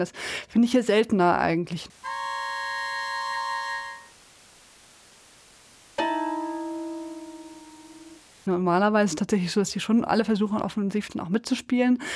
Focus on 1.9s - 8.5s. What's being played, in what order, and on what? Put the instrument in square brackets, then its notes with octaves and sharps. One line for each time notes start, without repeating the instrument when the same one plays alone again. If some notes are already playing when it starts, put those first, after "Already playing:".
[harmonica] C#5 A#5 C6
[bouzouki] D#4 E4 A5